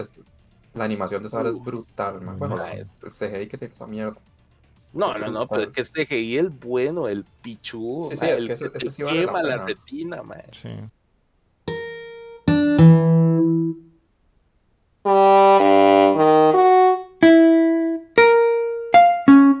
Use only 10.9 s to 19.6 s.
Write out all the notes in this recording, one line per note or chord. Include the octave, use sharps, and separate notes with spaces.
A#4
D4
E3
G3
G2
D#3
F#4
E4
A#4
F5
C#4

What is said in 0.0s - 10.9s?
es- la animación de esa vara Uh. es brutal, man. Mm. Bueno, el CGI que tiene esa mierda. No, no, no, pero es que este CGI es bueno, el pichu, Sí, sí, es el que ese- que ese sí vale la quema la, pena. retina, mae. Sí,